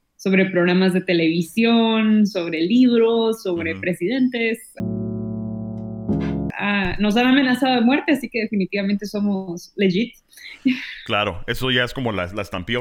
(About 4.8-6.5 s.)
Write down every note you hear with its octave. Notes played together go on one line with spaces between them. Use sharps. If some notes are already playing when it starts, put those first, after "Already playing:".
Already playing: B1 A2 F#3
C#2 C#3 E3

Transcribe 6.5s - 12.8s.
Ah, nos han amenazado de muerte, así que definitivamente somos legit. Claro, eso ya es como la, la estampilla